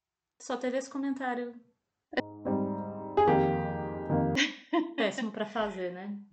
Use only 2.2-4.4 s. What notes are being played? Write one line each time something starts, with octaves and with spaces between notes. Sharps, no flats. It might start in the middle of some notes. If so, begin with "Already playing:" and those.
Already playing: G#2
G#2 G3 C4
G#4
F2 D#3 A#3 G4
F2 D#3 A#3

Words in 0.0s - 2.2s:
só teve esse comentário